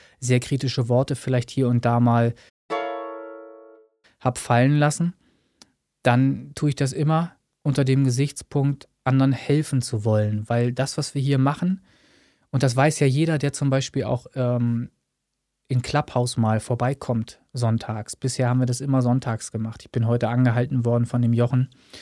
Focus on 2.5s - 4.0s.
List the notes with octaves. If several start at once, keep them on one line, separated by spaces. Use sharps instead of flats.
E4 A4 A#4 C#5 F5